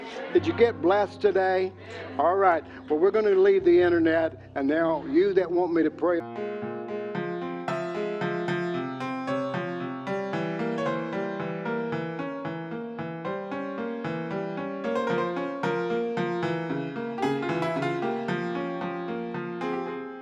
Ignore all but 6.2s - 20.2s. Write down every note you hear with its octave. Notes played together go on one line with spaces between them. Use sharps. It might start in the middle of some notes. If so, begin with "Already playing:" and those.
Already playing: A#2
G#3
A#2
G#3
F3
C4
F3 E5
G#3
F3
F3
C3
C4
C3 C#5
F3
C3
G3
E3
A#3
C#5
E3 C5
G3
E3
A#3 A#4
E3
C#4
E3
A#3
E3
G3 C5
C#4
A#3
E3
G3
C#4
A#3 C#5
C5
F3 A#4
C5
C#4
F3 A#4
A#3
F3
E3
C#3
A#3
G4
C#3 G#4
F4
E3
E4
C#3
F4
A#3 G4
F3
C#4
F3
A#3
F3
C4 G#4
G4
C4 G#4